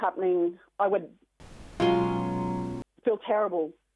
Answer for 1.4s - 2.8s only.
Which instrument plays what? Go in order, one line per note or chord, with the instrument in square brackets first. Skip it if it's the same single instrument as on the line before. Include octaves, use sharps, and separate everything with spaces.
[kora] B2 G#3 C#4 [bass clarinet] F#3 [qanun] F4 C6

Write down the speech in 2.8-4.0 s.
feel terrible